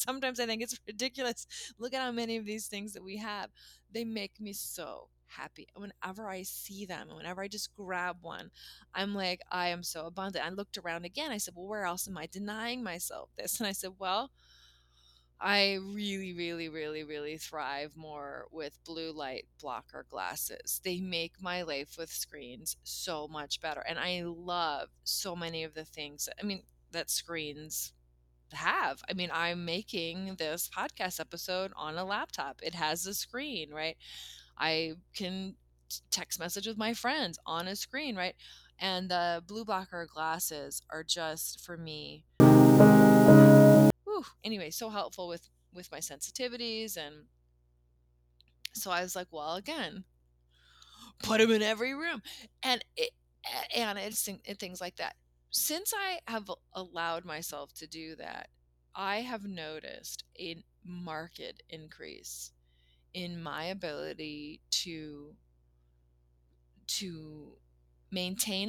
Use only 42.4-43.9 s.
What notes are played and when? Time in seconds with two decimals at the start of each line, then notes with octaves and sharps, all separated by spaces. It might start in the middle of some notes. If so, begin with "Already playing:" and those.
Already playing: C3 D#3 G#3
42.78 C3 D#3 G#3
43.26 C#3 G#3 D#4
43.75 C#3 G#3 D#4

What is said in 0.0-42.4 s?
sometimes I think it's ridiculous. Look at how many of these things that we have, they make me so happy. Whenever I see them, whenever I just grab one, I'm like, I am so abundant. I looked around again. I said, Well, where else am I denying myself this? And I said, Well, I really, really, really, really thrive more with blue light blocker glasses. They make my life with screens so much better. And I love so many of the things, I mean, that screens have. I mean, I'm making this podcast episode on a laptop, it has a screen, right? I can text message with my friends on a screen, right? And the blue blocker glasses are just for me,